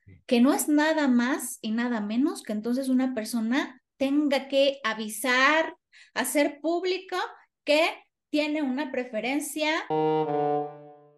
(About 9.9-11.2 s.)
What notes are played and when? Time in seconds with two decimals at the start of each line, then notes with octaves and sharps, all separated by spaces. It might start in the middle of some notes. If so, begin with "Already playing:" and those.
Already playing: D#3
10.25 D3